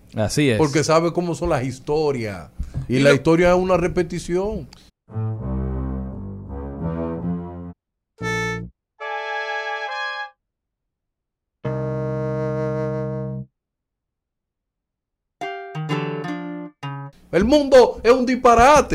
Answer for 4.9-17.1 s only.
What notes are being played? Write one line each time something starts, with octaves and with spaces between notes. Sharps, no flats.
A2
C2
G1
C#2
E2
F2
A#1 A4
A4 D5 E5 G#5
C5 D5 G#5
C2 D#3
G4 F5
D#3
D3 E3 F#3 G4 A4
F3 D4
C#3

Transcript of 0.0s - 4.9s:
Así es. Porque sabe cómo son las historias. Y, Y la lo- historia es una repetición.